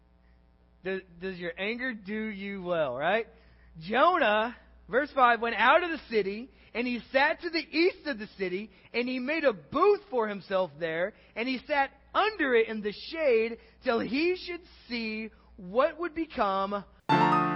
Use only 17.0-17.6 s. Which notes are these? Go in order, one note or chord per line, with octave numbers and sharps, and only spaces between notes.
D2 D3 F3 A3 A5
A#5
D#6